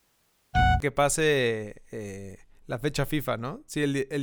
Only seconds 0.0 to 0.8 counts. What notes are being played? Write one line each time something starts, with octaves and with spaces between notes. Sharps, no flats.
E1 A#1 F#5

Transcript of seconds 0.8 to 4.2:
que pase eh, la fecha FIFA, ¿no? Sí, el, el